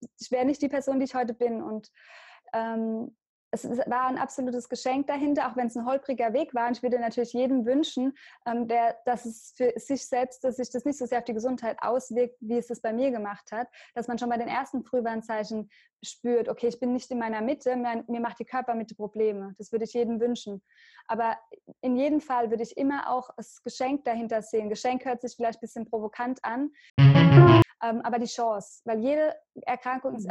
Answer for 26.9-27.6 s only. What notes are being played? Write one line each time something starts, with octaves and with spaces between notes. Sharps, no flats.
C#3
E3 C#4
C#3
F4
A#2 E4